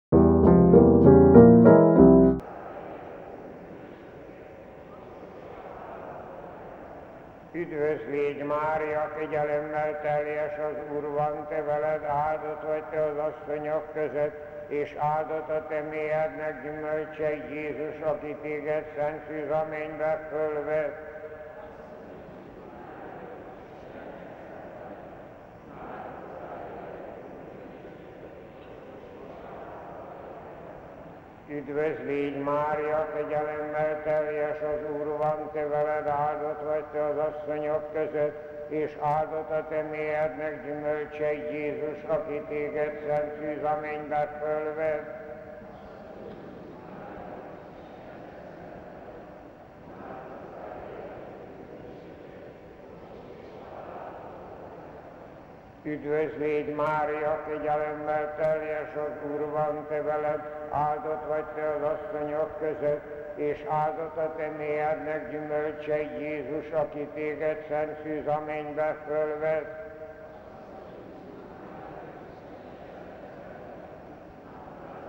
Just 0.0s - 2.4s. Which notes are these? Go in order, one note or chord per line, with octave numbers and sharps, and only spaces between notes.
E2 E3 G3
C#2 C3 F3
E2 C3 E3 G3 A#3
E2 C#3 G3 C#4 G4
A#2 F3 A#3 E4 A#4
E3 G#3 E4 A#4 C#5
C2 C3 F3 C4 E4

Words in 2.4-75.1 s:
Üdvözlégy Mária, kegyelemmel teljes az Úr van, te veled áldott vagy te az asszonyok között, és áldott a te mélyednek gyümölcse Jézus, aki téged szent mennybe fölvett. Üdvözlégy Mária, kegyelemmel teljes az Úr van, te veled áldott vagy te az asszonyok között, és áldott a te mélyednek gyümölcse Jézus, aki téged szent szűz a mennybe fölvett. Üdvözlégy Mária, kegyelemmel teljes az Úr van te veled, áldott vagy te az asszonyok között, és áldott a te mélyednek gyümölcse Jézus, aki téged szent szűz a mennybe fölvett.